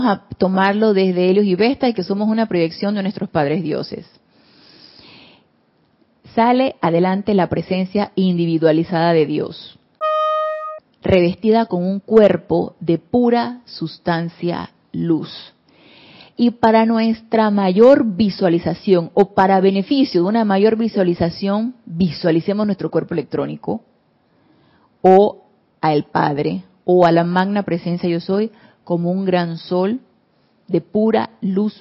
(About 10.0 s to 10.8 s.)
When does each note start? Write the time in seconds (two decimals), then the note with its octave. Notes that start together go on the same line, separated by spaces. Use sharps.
10.02 D#5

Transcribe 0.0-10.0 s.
a tomarlo desde Helios y Vesta y que somos una proyección de nuestros padres dioses. Sale adelante la presencia individualizada de Dios,